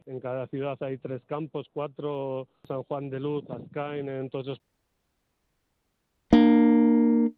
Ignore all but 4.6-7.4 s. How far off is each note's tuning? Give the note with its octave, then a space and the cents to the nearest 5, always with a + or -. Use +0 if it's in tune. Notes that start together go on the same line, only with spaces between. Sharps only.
A#3 +0 D4 +40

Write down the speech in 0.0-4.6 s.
En cada ciudad hay tres campos, cuatro, San Juan de Luz, Azcain, en todos esos